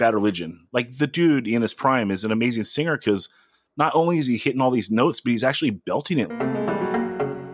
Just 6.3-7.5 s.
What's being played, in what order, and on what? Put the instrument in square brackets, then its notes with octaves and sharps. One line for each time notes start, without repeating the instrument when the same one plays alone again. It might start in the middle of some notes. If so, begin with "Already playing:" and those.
Already playing: [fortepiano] A#3 B3
[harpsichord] C3 [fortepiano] A3
[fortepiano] G#3
[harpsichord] E3 [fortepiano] G3
[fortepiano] F#3
[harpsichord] A#3
C#3